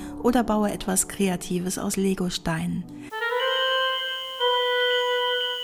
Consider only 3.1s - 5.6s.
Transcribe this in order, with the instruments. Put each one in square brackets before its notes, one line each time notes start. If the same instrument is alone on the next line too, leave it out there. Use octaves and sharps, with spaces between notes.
[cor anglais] A4
A#4
B4
[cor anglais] C5 [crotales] F#7
[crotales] G7
F#7
[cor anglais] B4 [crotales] G7
[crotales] G7
F#7
F#7